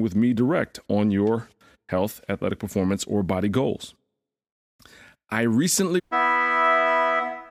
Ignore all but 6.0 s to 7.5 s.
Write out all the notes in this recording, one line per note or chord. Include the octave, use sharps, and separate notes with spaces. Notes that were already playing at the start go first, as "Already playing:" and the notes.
B3 E4 E5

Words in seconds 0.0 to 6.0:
with me direct on your health, athletic performance, or body goals. I recently